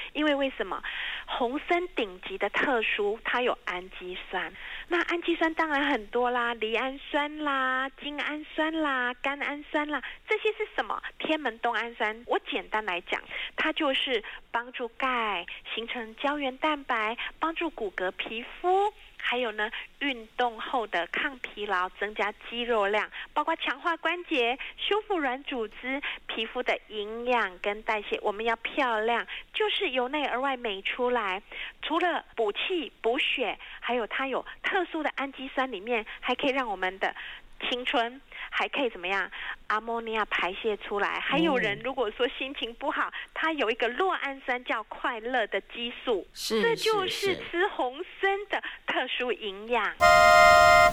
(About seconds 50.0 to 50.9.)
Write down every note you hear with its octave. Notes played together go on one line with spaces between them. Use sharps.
D#5 F5 C6